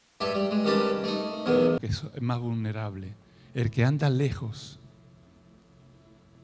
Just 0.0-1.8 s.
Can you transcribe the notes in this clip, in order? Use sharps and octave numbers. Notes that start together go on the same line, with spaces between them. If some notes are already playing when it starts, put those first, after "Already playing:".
G2 G4 A4 E5
G3
G#3
C2 D#3 C#4 G4 B4 A5
A3 D#4
B1 E2 D#3 B3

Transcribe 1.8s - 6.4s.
que es más vulnerable, el que anda lejos.